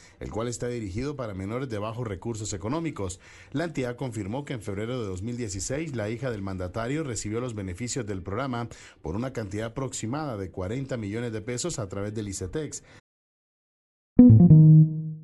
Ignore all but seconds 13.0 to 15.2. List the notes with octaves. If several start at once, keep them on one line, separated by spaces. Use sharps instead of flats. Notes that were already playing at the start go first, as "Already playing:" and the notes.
B3
A2
F3
D#3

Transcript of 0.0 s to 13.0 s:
el cual está dirigido para menores de bajos recursos económicos. La entidad confirmó que en febrero de 2016 la hija del mandatario recibió los beneficios del programa por una cantidad aproximada de 40 millones de pesos a través del ICETEX.